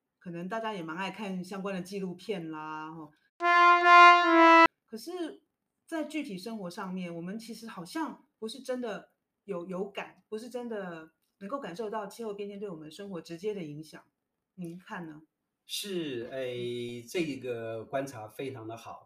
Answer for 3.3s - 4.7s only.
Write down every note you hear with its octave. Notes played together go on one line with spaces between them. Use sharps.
F4
F4
E4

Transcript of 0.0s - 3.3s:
可能大家也蛮爱看相关的纪录片啦，哦，